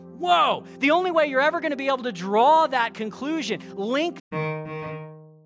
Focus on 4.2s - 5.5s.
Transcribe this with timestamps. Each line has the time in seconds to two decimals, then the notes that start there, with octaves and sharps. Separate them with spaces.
4.32 D#3
4.66 D#3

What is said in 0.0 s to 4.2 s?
Whoa, the only way you're ever going to be able to draw that conclusion, link